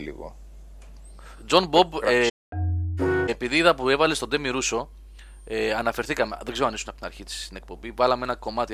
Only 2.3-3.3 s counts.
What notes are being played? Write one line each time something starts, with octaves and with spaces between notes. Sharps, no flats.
F2
C#3 E3 F#4 A#4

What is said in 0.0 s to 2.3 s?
λίγο. John Bob, ε, Πράξη.